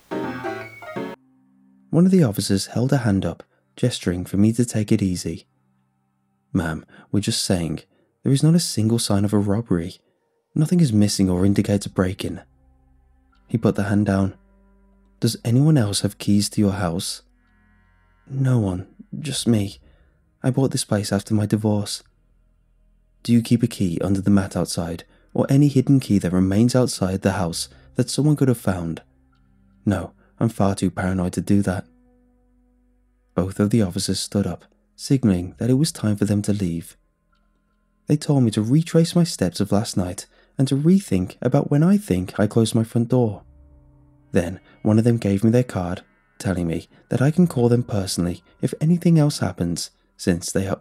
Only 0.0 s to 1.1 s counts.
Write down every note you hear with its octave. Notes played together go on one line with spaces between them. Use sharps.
C3 F#3 G3 A3 D#4
F2 B2
A2 E4 F#4 G4
C#7
D#5 F5
C#3 F#3 A3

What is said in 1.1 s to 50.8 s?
One of the officers held a hand up, gesturing for me to take it easy. Ma'am, we're just saying, there is not a single sign of a robbery. Nothing is missing or indicates a break in. He put the hand down. Does anyone else have keys to your house? No one, just me. I bought this place after my divorce. Do you keep a key under the mat outside, or any hidden key that remains outside the house that someone could have found? No, I'm far too paranoid to do that. Both of the officers stood up, signaling that it was time for them to leave. They told me to retrace my steps of last night and to rethink about when I think I closed my front door. Then one of them gave me their card, telling me that I can call them personally if anything else happens, since they are